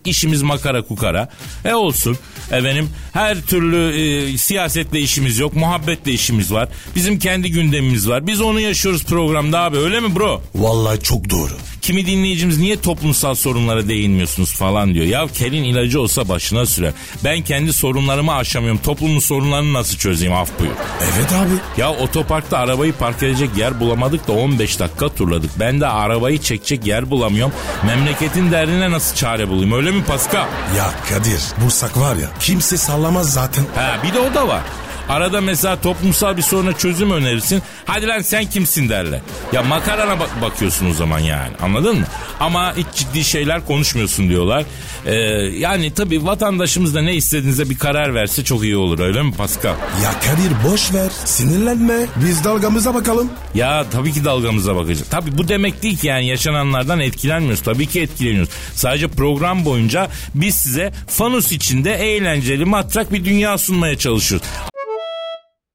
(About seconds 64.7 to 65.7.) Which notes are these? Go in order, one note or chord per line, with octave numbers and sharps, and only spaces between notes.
C#5
A4
E5